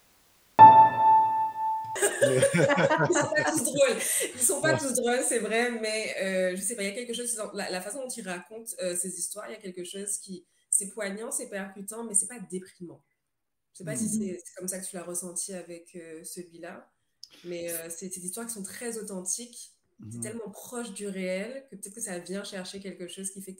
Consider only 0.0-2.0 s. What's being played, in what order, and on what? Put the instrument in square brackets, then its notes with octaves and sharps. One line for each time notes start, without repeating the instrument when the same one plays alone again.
[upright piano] A5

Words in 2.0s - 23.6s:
Ils drôles. Ils sont pas tous drôles, c'est vrai, mais euh, je sais pas, il y a quelque chose, la, la façon dont il raconte ces histoires, il y a quelque chose qui, c'est poignant, c'est percutant, mais c'est pas déprimant. Je sais pas si mhm. c'est comme ça que tu l'as ressenti avec celui-là, mais c'est des histoires qui sont très authentiques. C'est mhm. tellement proche du réel que peut-être que ça vient chercher quelque chose qui fait que